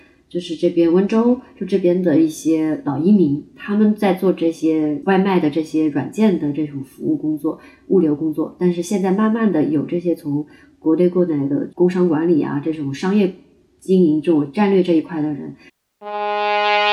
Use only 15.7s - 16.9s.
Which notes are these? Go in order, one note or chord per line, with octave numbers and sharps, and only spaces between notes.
G#3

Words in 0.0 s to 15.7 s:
就是这边温州，就这边的一些老移民，他们在做这些外卖的这些软件的这种服务工作、物流工作。但是现在慢慢的有这些从国内过来的工商管理啊，这种商业经营这种战略这一块的人，